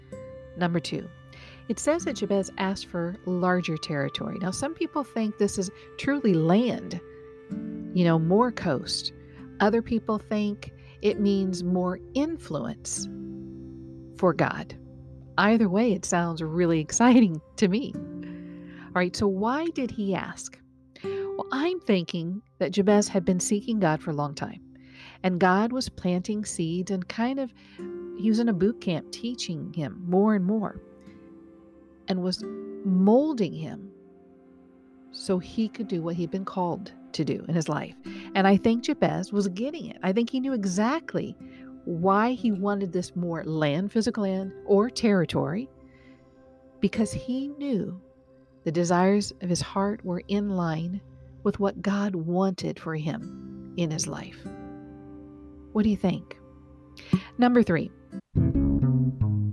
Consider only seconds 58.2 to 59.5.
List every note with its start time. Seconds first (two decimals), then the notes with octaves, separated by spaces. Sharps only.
58.35 E2 A2 C3 E3
58.54 F#1 C#2 C#4
58.82 C3 B3
59.21 G#2